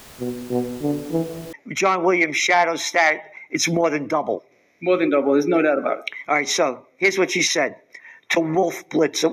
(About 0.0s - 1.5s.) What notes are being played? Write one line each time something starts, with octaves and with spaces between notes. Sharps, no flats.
B2
B2
D3
E3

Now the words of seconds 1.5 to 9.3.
John Williams' shadow stat, it's more than double. More than double. There's no doubt about it. All right, so here's what she said to Wolf Blitzer.